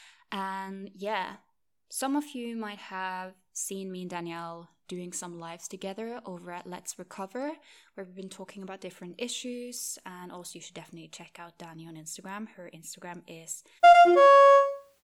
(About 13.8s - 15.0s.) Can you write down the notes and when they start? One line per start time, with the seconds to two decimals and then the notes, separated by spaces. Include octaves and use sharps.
13.84 F5
13.94 F5
14.05 F4
14.16 C#5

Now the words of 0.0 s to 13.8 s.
And yeah, some of you might have seen me and Danielle doing some lives together over at Let's Recover, where we've been talking about different issues. And also, you should definitely check out Danie on Instagram. Her Instagram is